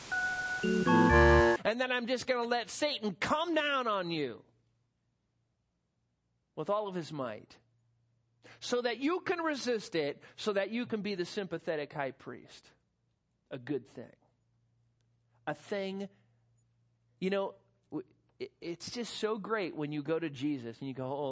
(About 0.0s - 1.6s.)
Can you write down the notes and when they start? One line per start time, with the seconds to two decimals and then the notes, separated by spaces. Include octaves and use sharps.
0.12 F#5 F#6
0.63 F#3 A3 F7
0.86 A2 F3 B3 A5 C#6 G#6
1.10 D2 A#2 C6 D6 G#6 A6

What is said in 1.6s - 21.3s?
and then I'm just gonna let Satan come down on you with all of his might so that you can resist it, so that you can be the sympathetic high priest. A good thing. A thing, you know, it's just so great when you go to Jesus and you go, Oh